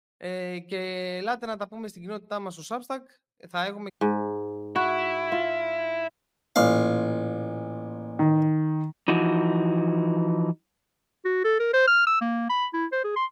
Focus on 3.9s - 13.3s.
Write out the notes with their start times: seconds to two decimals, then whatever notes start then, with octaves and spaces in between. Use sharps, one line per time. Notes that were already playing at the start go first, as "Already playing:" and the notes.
4.01 G#2
4.76 E4 F#4
5.32 F4
6.56 A1 A#2 F5
8.19 D#3
9.08 E3 F3 D#4 F#4
11.25 F#4
11.45 A4
11.59 A#4
11.73 C5
11.87 F6
12.07 E6
12.21 A#3
12.49 B5
12.73 E4
12.92 C5
13.04 G#4
13.16 C6